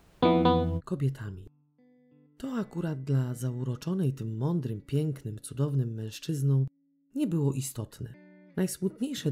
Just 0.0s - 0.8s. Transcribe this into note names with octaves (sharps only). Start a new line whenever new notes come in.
F2 E3 B3
B3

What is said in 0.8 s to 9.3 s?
kobietami. To akurat dla zauroczonej tym mądrym, pięknym, cudownym mężczyzną nie było istotne. Najsmutniejsze